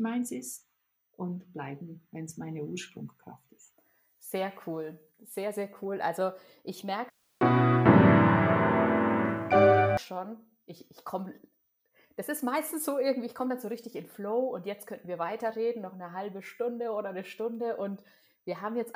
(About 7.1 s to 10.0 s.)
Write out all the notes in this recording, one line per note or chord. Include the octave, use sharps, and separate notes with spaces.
B2 C#4 E4 F#4
F#2 A2 C3 E3 G3 D4
G#2 G4 D5 F#5 D7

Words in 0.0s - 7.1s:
meins ist und bleiben, wenn es meine Ursprungskraft ist. Sehr cool, sehr, sehr cool. Also ich merke